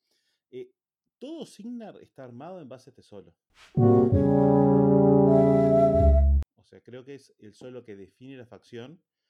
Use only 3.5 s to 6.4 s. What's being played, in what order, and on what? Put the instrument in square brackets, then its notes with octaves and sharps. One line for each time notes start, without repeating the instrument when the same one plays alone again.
[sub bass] A2 [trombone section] C3 G3 F#4 [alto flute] A#3
[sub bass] E2 [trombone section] C#3 G3 [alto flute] C#5
[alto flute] E5
[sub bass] C#2